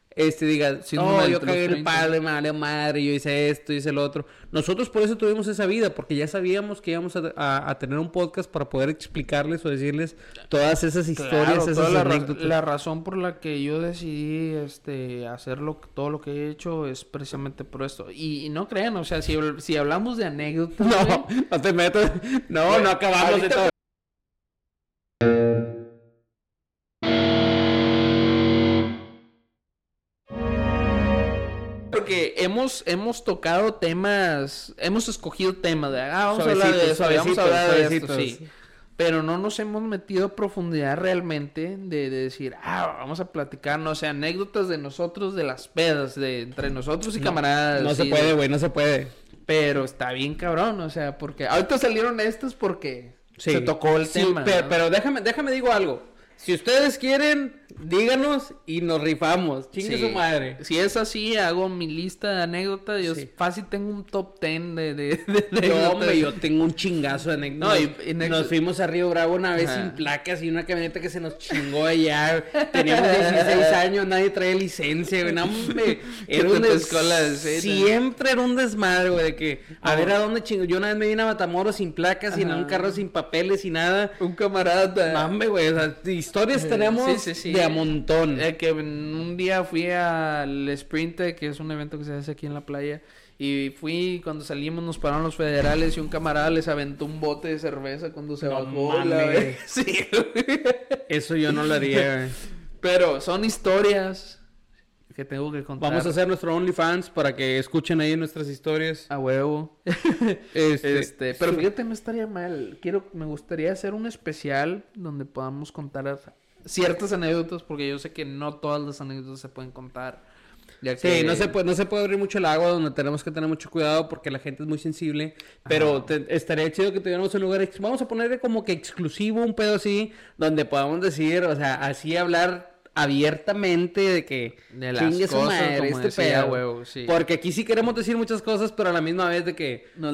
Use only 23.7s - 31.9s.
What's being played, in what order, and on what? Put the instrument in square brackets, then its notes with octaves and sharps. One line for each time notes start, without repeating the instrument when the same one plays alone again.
[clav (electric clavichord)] A#2
[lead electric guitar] A#3 E4
[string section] G1 C#2 G#2 A#3 C#5 D#5